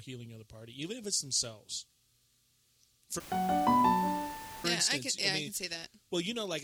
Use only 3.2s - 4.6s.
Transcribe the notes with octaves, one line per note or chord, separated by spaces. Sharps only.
F#3 F#5
D4 F#5
B2 B5
F#3 A5
D4